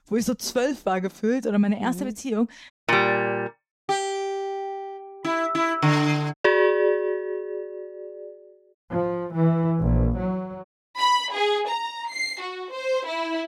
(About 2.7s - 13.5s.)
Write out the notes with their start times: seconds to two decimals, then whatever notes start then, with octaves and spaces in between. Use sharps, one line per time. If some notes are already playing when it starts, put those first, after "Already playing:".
2.89 A#2 G3
3.89 G4
5.25 E4
5.55 E4
5.82 D3
6.44 F#4 G#4 D5
8.91 F3
9.33 E3
9.80 A#1
10.17 F#3
11.00 B5
11.34 G#4
11.68 A#5
12.11 C7
12.41 F#4
12.73 C5
13.07 E4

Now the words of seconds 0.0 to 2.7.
wo ich so zwölf war gefühlt oder meine erste Mhm. Beziehung.